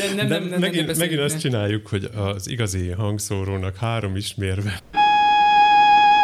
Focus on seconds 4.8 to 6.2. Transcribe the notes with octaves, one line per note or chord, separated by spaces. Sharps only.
G#5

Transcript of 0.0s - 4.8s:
van, nem- nem- de nem- nem- megint, nem megint azt csináljuk, hogy az igazi hangszórónak három ismérve